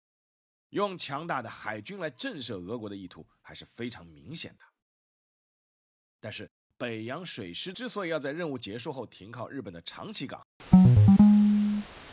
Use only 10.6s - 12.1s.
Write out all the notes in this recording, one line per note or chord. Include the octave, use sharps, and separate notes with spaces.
F#3
B2
G#2
G3
G#3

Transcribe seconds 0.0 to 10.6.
用强大的海军来震慑俄国的意图还是非常明显的。但是，北洋水师之所以要在任务结束后停靠日本的长崎港，